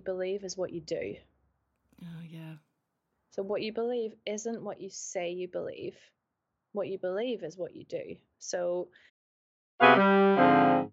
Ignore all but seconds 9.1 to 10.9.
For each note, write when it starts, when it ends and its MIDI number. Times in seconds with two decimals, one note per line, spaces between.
9.81 9.95 48
9.81 9.95 59
9.81 9.95 66
9.81 9.95 68
9.81 9.95 71
9.81 9.95 77
9.97 10.33 55
10.37 10.80 44
10.37 10.80 50
10.37 10.80 53
10.37 10.80 60